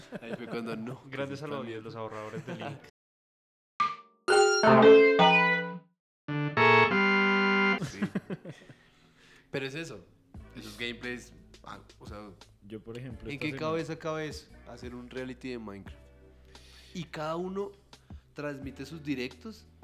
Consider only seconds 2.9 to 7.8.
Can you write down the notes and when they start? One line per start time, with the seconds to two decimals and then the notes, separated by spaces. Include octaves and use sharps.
3.80 D6
4.28 F#4 G#4 G5 F6
4.63 C3 G#3 A3 E5
4.82 C#4 A4 C5
5.19 F3 B4 G5 A#5
6.28 D3
6.57 A#2 G#4 A4 E5 A#5 C#6
6.91 G3 B3 F5 C6